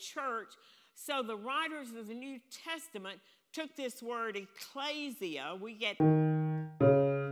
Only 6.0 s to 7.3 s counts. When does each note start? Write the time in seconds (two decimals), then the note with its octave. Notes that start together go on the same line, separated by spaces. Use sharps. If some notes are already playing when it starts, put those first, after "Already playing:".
Already playing: D#3
6.80 C#3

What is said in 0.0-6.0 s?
church so the writers of the New Testament took this word ecclesia, we get